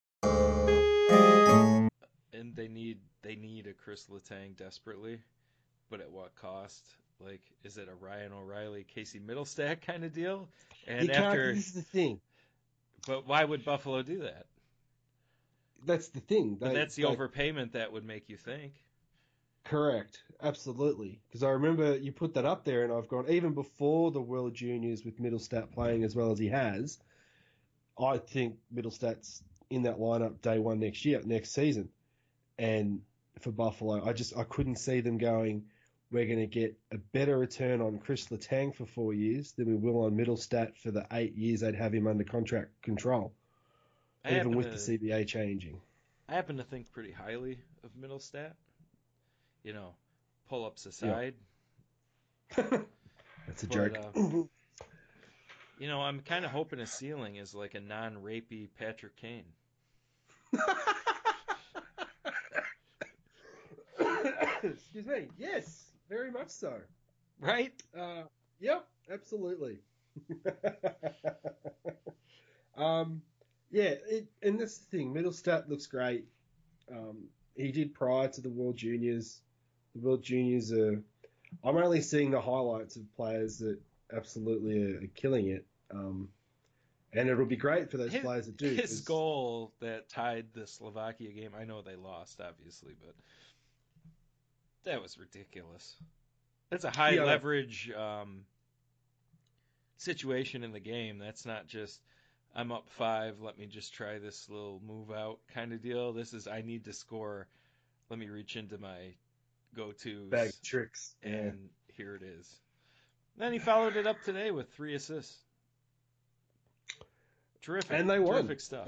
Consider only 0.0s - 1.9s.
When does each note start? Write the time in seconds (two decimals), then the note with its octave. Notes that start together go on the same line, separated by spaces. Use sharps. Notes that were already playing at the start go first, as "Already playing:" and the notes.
0.23 D2 G#2
0.68 G#4
1.09 F3 G3 G#3 D#5
1.46 A2 C#5 G#5